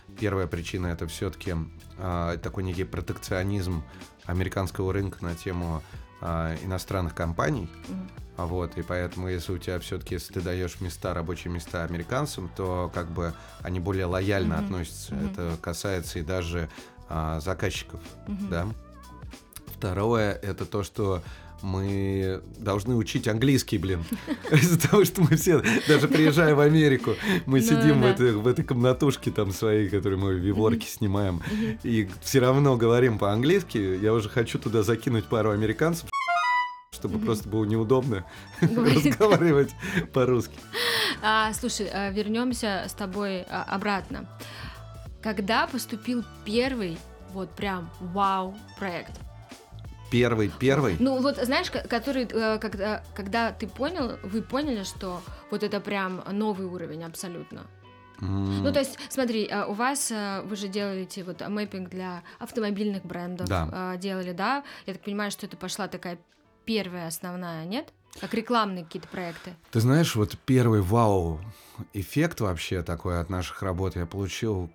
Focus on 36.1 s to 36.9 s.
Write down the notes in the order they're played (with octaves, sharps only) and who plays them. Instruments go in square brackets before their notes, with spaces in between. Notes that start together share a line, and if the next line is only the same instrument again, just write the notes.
[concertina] C#6
C6
F5
D#6
B5